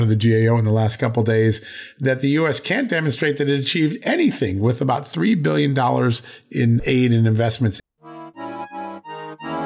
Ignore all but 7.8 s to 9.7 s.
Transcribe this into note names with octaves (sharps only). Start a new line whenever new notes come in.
D#3 A#3 E4
A#2 G3 C#4 E4 A#5
G#5
G#5
G2 G3 C#4 E4
D#3 G#3 D#4 A#5
E2 D#3 A#3 C#4 E4 A#5